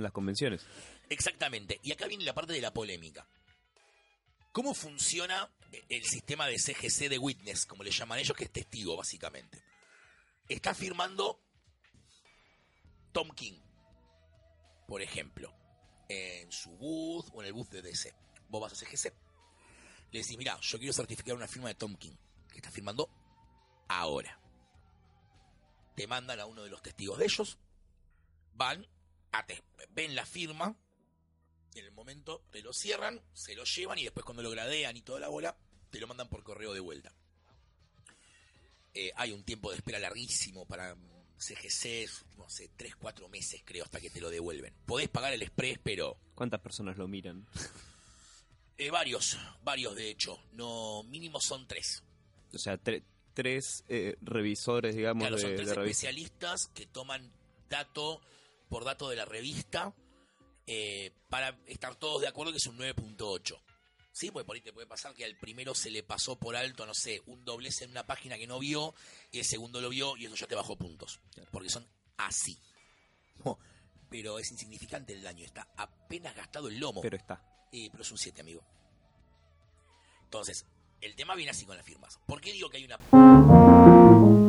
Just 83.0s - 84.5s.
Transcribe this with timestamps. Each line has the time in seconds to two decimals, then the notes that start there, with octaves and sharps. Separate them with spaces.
83.13 C#3 C4
83.31 D2
83.49 F2 A#3
83.67 C4
83.86 F3
84.05 A2
84.23 G#3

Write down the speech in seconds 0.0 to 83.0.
en las convenciones. Exactamente. Y acá viene la parte de la polémica. ¿Cómo funciona el sistema de CGC de Witness, como le llaman ellos, que es testigo, básicamente? Está firmando Tom King, por ejemplo, en su booth o en el booth de DC. Vos vas a CGC. Le decís, mira, yo quiero certificar una firma de Tom King, que está firmando ahora. Te mandan a uno de los testigos de ellos, van, a te- ven la firma, en el momento te lo cierran, se lo llevan y después cuando lo gradean y toda la bola, te lo mandan por correo de vuelta. Eh, hay un tiempo de espera larguísimo para CGC, no sé, 3, 4 meses creo hasta que te lo devuelven. Podés pagar el express, pero ¿Cuántas personas lo miran? eh, varios, varios de hecho, no mínimo son tres. O sea, tre- tres eh, revisores, digamos, Claro, de, son tres de revista. especialistas que toman dato por dato de la revista eh, para estar todos de acuerdo que es un 9.8. Sí, pues por ahí te puede pasar que al primero se le pasó por alto, no sé, un doblez en una página que no vio y el segundo lo vio y eso ya te bajó puntos. Porque son así. Oh, pero es insignificante el daño, está apenas gastado el lomo. Pero está. Eh, pero es un 7, amigo. Entonces, el tema viene así con las firmas. ¿Por qué digo que hay una